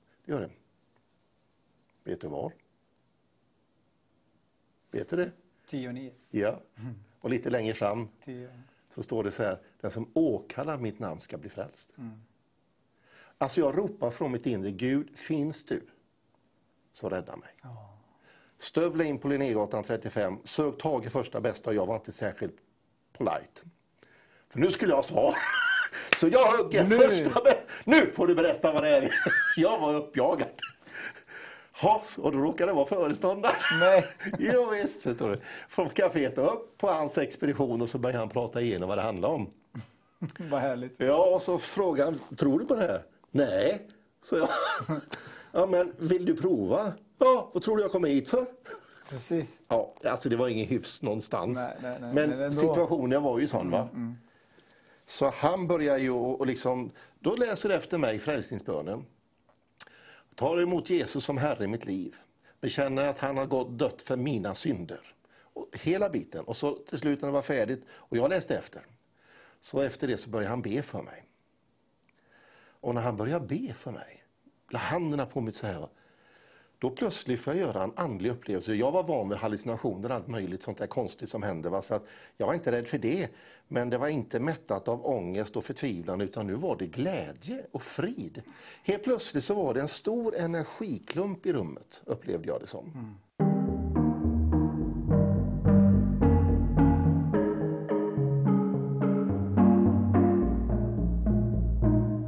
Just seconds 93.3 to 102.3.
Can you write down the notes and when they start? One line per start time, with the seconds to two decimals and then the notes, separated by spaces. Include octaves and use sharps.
93.40 D#3 G3 C4 G4
93.68 D#2
93.95 D#3 A#3 D#4
94.24 D#2
94.52 D#3 A#3 D#4
94.81 G1
95.08 G2 D#3 G3
95.36 G1
95.65 G2 D#3 G3
95.93 G1
96.21 F2 D#3 A#3 C#4
96.49 G1
96.77 F2 D#3 A#3 C#4
97.05 D#3
97.33 G#3 D#4 G#4 C#5
97.61 D#3
97.89 G#3 D#4 G#4 C#5
98.17 C#3
98.45 G3 C#4 G#4
98.74 C#3
99.01 G3 C#4 G#4
99.29 G2
99.57 G3 A#3 C#4 F4
99.86 G2
100.14 G3 A#3 C#4 F4
100.42 A#1
100.69 A#2 G#3
100.98 A#1
101.26 A#2 G#3
101.54 A#1
101.82 A#2 G#3 D#4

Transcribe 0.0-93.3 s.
Det gör det. Vet du var? Vet du det? 10 och 9. Ja. Och lite längre fram 10. så står det så här. Den som åkallar mitt namn ska bli frälst. Alltså jag ropar från mitt inre. Gud, finns du? Så rädda mig. Ja. Stövla in på Linnégatan 35, sök tag i första bästa och jag var inte särskilt polite. För nu skulle jag ha svar. Så jag högg Nu. första bästa. Nu får du berätta vad det är. Jag var uppjagad. Ha, och då råkade det vara föreståndaren. Nej. Jo, visst, förstår du. Från kaféet upp på hans expedition och så började han prata igenom vad det handlade om. Vad härligt. Ja, och så frågade han, tror du på det här? Nej, så jag. Ja, men vill du prova? Ja, vad tror du jag kommer hit för? Precis. Ja, alltså det var ingen hyfs någonstans. Nej, nej, nej, men ändå. situationen var ju sån va. Så han börjar ju och liksom, då läser efter mig frälsningsbönen. Tar emot Jesus som Herre i mitt liv. Bekänner att han har gått dött för mina synder. Och hela biten. Och så till slut när det var färdigt och jag läste efter. Så efter det så började han be för mig. Och när han började be för mig, la händerna på mig så här. Då plötsligt får jag göra en andlig upplevelse. Jag var van vid hallucinationer och allt möjligt sånt där konstigt som händer. Va? Så att jag var inte rädd för det. Men det var inte mättat av ångest och förtvivlan utan nu var det glädje och frid. Helt plötsligt så var det en stor energiklump i rummet, upplevde jag det som.